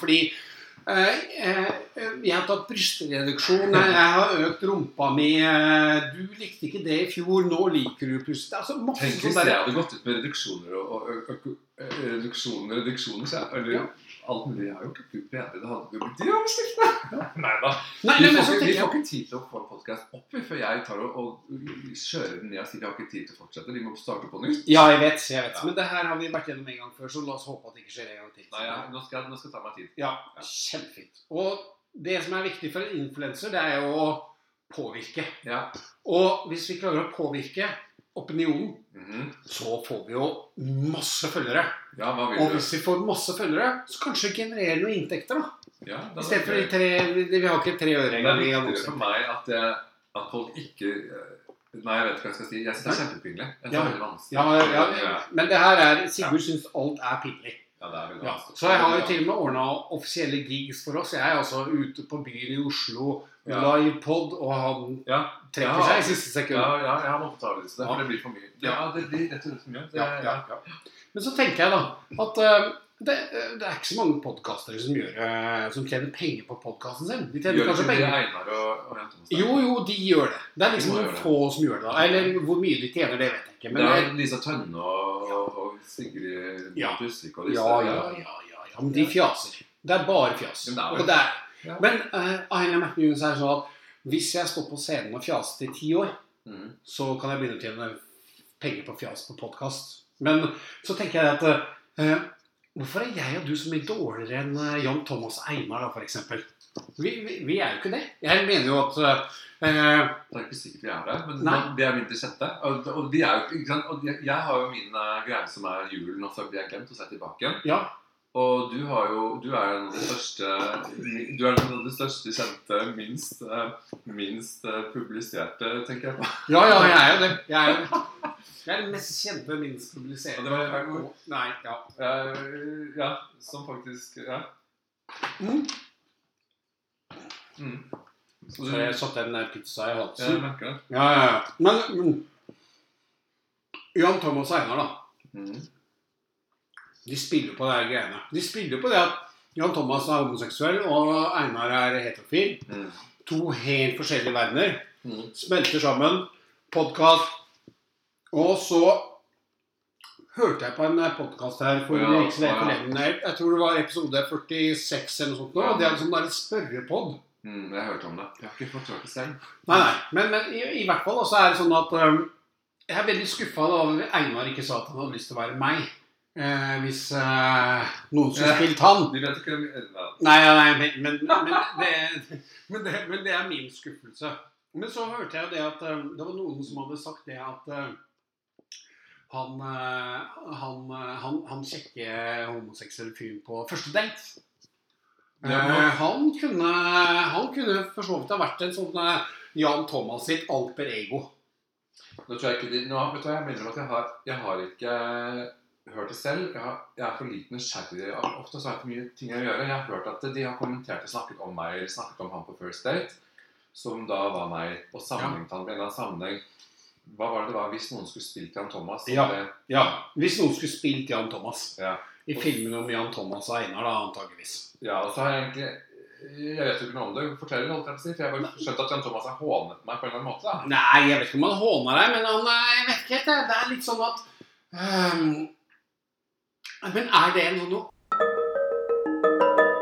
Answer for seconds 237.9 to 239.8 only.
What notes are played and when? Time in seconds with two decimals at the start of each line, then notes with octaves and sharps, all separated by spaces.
238.12 E6
238.20 A#4 D#5 D#6
238.37 A#4
238.55 C#5
238.71 A#4
238.89 A#4
239.06 D#4
239.23 A#4 D#5 D#6
239.40 B4 C#5 B5
239.57 A#4 D#5 D#6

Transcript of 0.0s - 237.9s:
Fordi eh, eh, jeg har tatt brystreduksjon, jeg har økt rumpa mi. Eh, Du likte ikke det i fjor, nå liker du plutselig altså Tenk hvis sånn jeg hadde gått ut med reduksjoner og, og, og, og reduksjoner, reduksjoner så jeg, eller Ja. Alt mulig. Jeg har jo ikke blitt bedre. Det hadde jo blitt de overskriftene. Nei da. Nei, Vi får, ikke, vi får ikke tid til å få podkast opp før jeg tar og, og kjører den ned og sier jeg har ikke tid til å fortsette. Vi må starte på nytt. Ja, jeg vet. jeg vet Ja. Men det her har vi vært gjennom en gang før, så la oss håpe at det ikke skjer en gang til. Nei, ja. nå, skal nå skal jeg ta meg tid. Ja, Ja. kjempefint. Og det som er viktig for en influenser, det er jo å påvirke. Ja. Og hvis vi klarer å påvirke opinionen, Mhm. så får vi jo masse følgere. ja, Og hvis vi får masse følgere, så kanskje genererer noen inntekter, da. Ja, da I stedet for de tre Vi har ikke tre øre er Det er viktigere for meg at, jeg, at folk ikke eh, Nei, jeg vet ikke hva jeg skal si. Jeg syns det er kjempepinlig. Ja, ja, ja, men det her er Sigurd syns alt er pinlig. Ja, det er Ja. Så jeg har jo til og med ordna offisielle gigs for oss. Jeg er altså ute på byen i Oslo, Ja. livepod, og han Ja, trekker Ja. seg i siste sekund. ja, ja, jeg har en det, Ja. for det blir for mye. Ja, det blir rett og slett for mye. Ja, ja, ja. Men så tenker jeg da at uh, det, det er ikke så mange podkastere som, eh, som tjener penger på podkasten sin. De tjener Gjør kanskje penger Einar og, og? Jo, jo, de gjør det. Det er liksom De noen få det. som gjør det. Eller hvor mye de tjener, det vet jeg ikke. Men det er Lisa Tønne og, og, og Sigrid Ja. Og disse. ja, ja, ja, ja, ja. Men de fjaser. Det er bare fjas. Og det er, Ja. men uh, Aina McNews er sånn at hvis jeg står på scenen og fjaser i ti år, mm. så kan jeg begynne å tjene penger på fjas på podkast. Men så tenker jeg at uh, Hvorfor er jeg og du så mye dårligere enn eh, Jan Thomas Einar, da, f.eks.? Vi, vi, vi er jo ikke det. Jeg mener jo at uh, Det er ikke sikkert vi er det, men Nei. det er min til sjette. Og, og, de er jo, og jeg, jeg har jo min greie som er julen, og så blir jeg glemt, og sett tilbake igjen. Ja. Og du har jo Du er en av de største Du er en av de største kjente, minst, eh, minst eh, publiserte, tenker jeg på. Ja, ja, jeg er jo det. Jeg er, jo jeg er den mest kjente, minst publiserte Og det var feil ord. Nei, ja. Uh, ja, som faktisk Ja. Mm. Mm. Så du, jeg satte en der pizza i jeg halsen. det. Ja, ja, ja. Men mm, Jan Thomas Einar, da. Mm. De spiller på de greiene. De spiller på det at Jan Thomas er homoseksuell, og Einar er heterofil. Mm. To helt forskjellige verdener. Mm. Smelter sammen. Podkast. Og så hørte jeg på en podkast her for Ja, ikke så lenge. Jeg tror det var episode 46 eller noe sånt. Ja. og Det er sånn der spørrepod. Mm, jeg hørte om det. Jeg har ikke fått hørt det selv. Nei, nei. Men, men i, i hvert fall så er det sånn at um, jeg er veldig skuffa over Einar ikke sa at han hadde lyst til å være meg. Eh, hvis eh, noen skulle spilt han. De vet ikke hvem. Nei, ja, nei men, men, det, men, det, men det er min skuffelse. Men så hørte jeg det at eh, det var noen som hadde sagt det at eh, han, eh, han, han, han kjekke homoseksuelle fyren på første date Ja, Han kunne Han kunne for så vidt ha vært en sånn Jan Thomas sitt alper ego. Nå tror jeg ikke de, nå, vet du jeg mener at jeg har, jeg har ikke hørt det selv. Jeg, har, jeg er for lite nysgjerrig. Ofte så har jeg for mye ting å gjøre. Jeg har hørt at de har kommentert og snakket om meg, eller snakket om han på First Date, som da var meg, og sammenlignet han med en eller annen sammenheng. Hva var det det var hvis noen skulle spilt Jan Thomas? Ja. Det- Ja, Hvis noen skulle spilt Jan Thomas. ja. I filmen om Jan Thomas og Einar, da, antageligvis. ja, og så har jeg egentlig Jeg vet jo ikke noe om det. Fortell, holdt jeg på å si, for jeg har bare skjønt at Jan Thomas har hånet meg på en eller annen måte. da. Nei, jeg vet ikke om han håner deg, men han er- Jeg vet ikke helt. det. Er litt sånn at øhm, Men er det en sånn